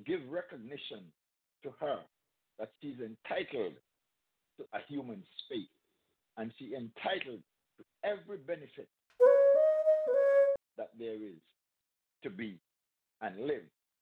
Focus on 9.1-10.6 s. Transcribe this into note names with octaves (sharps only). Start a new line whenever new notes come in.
B4
C#5
D#5
D#5
B4
C#5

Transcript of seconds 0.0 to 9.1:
give recognition to her that she's entitled to a human space and she entitled to every benefit